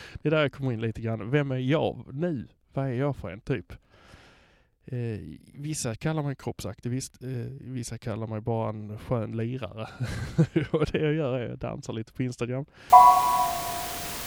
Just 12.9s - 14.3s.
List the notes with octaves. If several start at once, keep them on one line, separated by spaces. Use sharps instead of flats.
F5 F#5 A5 B5 C#6